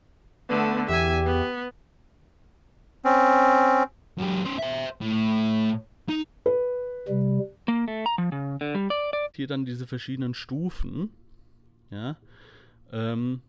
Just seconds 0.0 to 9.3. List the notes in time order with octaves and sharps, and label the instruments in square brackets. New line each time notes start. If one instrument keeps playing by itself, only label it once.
[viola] D3 A3 [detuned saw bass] B3
[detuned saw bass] E2 [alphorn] G4 [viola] E5 G#5
[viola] B3
[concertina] C4 C#4
[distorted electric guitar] F#2 G4
C#4 C5
C5 E5
A2
D#4
[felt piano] B4
[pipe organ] C3 G3
[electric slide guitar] A#3
A3
A#5
F3
C#3
D3
G3
D5
D5